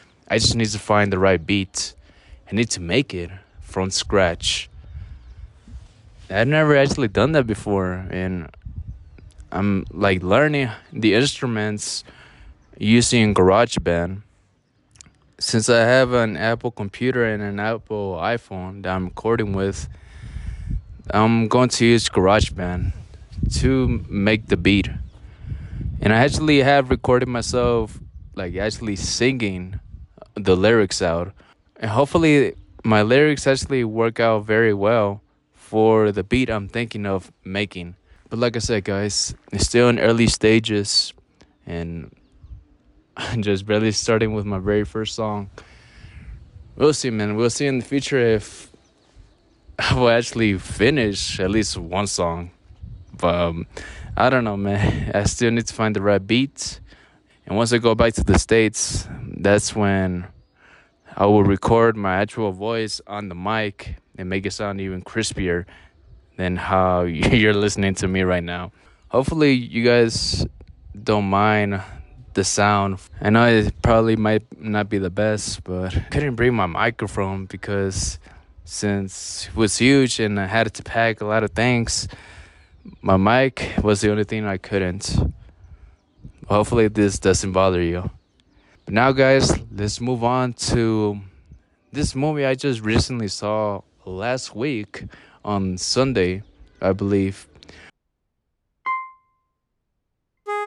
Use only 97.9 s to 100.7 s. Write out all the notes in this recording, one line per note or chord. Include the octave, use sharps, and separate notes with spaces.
C6
G#4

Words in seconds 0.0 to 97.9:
I just need to find the right beat. I need to make it from scratch I've never actually done that before, and I'm like learning the instruments using GarageBand. Since I have an Apple computer and an Apple iPhone that I'm recording with, I'm going to use GarageBand to make the beat. And I actually have recorded myself like actually singing the lyrics out. And hopefully my lyrics actually work out very well for the beat I'm thinking of making. But like I said, guys, it's still in early stages, and I'm just barely starting with my very first song. We'll see, man. We'll see in the future if I will actually finish at least one song. Um, I don't know, man. I still need to find the right beat. And once I go back to the States, that's when I will record my actual voice on the mic and make it sound even crispier than how you're listening to me right now. Hopefully, you guys don't mind the sound. I know it probably might not be the best, but I couldn't bring my microphone because since it was huge and I had to pack a lot of things, my mic was the only thing I couldn't. Hopefully, this doesn't bother you. But now, guys, let's move on to this movie I just recently saw last week on Sunday, I believe.